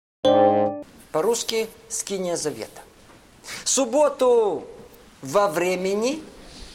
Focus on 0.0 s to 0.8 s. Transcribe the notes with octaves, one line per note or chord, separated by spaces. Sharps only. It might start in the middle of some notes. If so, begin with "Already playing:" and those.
G#2 D4 C5 D5 G5